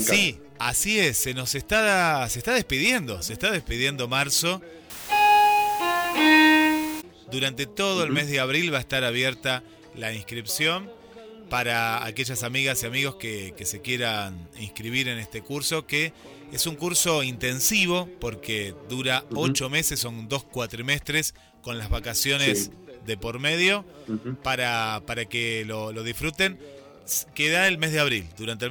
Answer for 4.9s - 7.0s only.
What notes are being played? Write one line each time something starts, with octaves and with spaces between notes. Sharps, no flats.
G#4
F4
D#4